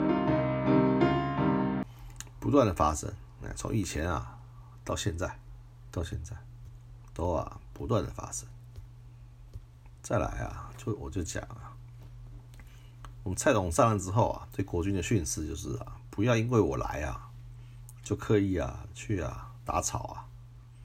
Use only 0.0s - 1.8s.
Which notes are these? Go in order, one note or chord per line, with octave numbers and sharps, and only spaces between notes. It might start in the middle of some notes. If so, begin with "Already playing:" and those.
Already playing: C2 C3 D#3 G3 D#4
F4
C2 D#4
C3 D#3 G3
C#2 F4
C3 D#3 G3